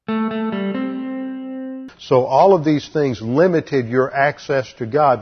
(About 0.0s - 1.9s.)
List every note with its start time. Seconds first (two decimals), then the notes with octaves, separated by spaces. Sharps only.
0.08 A3
0.31 A3
0.52 G3
0.75 C4